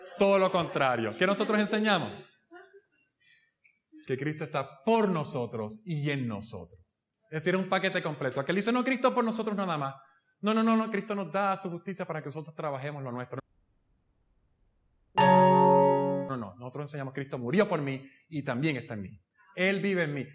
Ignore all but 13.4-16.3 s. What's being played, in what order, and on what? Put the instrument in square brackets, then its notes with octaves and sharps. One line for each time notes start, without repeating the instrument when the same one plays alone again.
[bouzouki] C#3 C#4 [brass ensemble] F#3 [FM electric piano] A5 [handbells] A#5